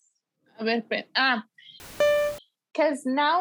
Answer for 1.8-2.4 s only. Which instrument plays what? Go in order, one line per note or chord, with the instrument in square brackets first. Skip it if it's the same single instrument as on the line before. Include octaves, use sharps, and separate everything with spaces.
[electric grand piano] D5